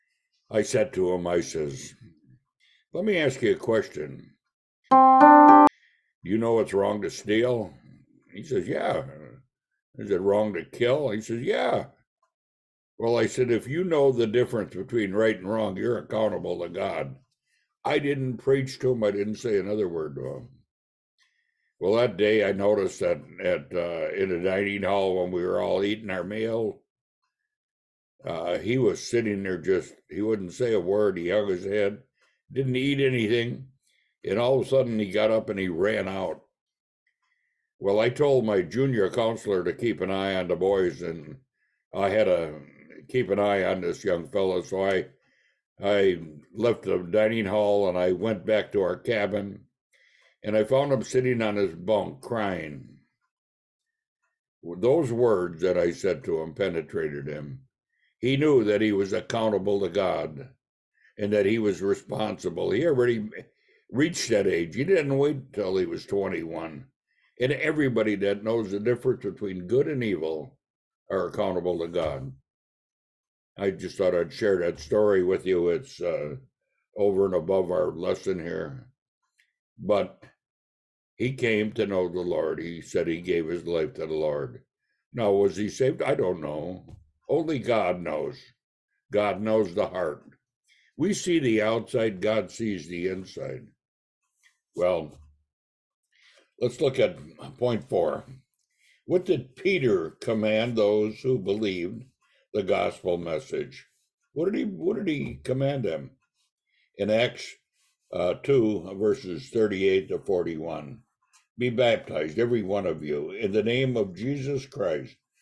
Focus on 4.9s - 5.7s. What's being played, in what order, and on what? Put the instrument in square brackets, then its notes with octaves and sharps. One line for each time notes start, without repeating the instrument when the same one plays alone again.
[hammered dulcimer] C4
D4
G4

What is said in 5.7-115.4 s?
You know it's wrong to steal? He says, yeah. Is it wrong to kill? He says, yeah. Well, I said, if you know the difference between right and wrong, you're accountable to God. I didn't preach to him. I didn't say another word to him. Well, that day I noticed that at uh, in a dining hall when we were all eating our meal, uh, he was sitting there just he wouldn't say a word. He hung his head, didn't eat anything, and all of a sudden he got up and he ran out. Well, I told my junior counselor to keep an eye on the boys, and I had to keep an eye on this young fellow. So I I left the dining hall and I went back to our cabin and I found him sitting on his bunk crying. Those words that I said to him penetrated him. He knew that he was accountable to God and that he was responsible. He already reached that age. He didn't wait till he was 21. And everybody that knows the difference between good and evil are accountable to God. I just thought I'd share that story with you. It's uh, over and above our lesson here. But he came to know the Lord. He said he gave his life to the Lord. Now, was he saved? I don't know. Only God knows. God knows the heart. We see the outside, God sees the inside. Well, let's look at point four. What did Peter command those who believed the gospel message? What did he what did he command them? In Acts uh, 2, verses 38 to 41. Be baptized, every one of you, in the name of Jesus Christ